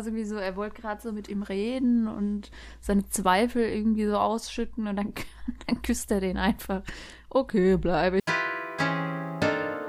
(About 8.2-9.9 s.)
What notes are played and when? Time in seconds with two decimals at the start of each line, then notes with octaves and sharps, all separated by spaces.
8.27 E4 F4 G4 B4
8.78 E3 C4 C#4 G4 G#4
9.42 A#3 C4 D4 D#4 F4 A4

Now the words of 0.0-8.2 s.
sowieso, er wollte gerade so mit ihm reden und seine Zweifel irgendwie so ausschütten und dann, dann küsst er den einfach. Okay, bleibe